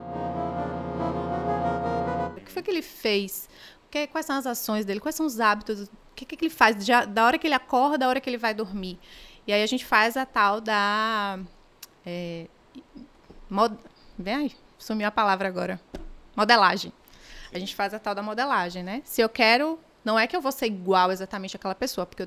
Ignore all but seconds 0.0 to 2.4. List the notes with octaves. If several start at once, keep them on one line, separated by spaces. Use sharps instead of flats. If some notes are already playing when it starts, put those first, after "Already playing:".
Already playing: E2 C#3 F3 A#3
D#4
E4
D4
E4
F4
F#4
G#4
A#4
A#4
B4
B4